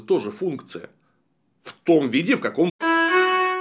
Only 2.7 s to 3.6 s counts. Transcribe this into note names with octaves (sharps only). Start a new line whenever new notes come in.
E4
F#4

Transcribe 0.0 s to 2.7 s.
это тоже функция. В том виде, в каком